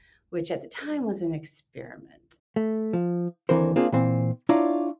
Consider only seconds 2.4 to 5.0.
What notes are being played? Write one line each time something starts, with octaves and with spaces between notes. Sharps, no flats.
A3
F3
D#2 D3 E3 C4 A#4 C5
A#3 C4 D4 F4 G#4
A#2 E3 C4
D4 E4 F4 C#5 D5 A#5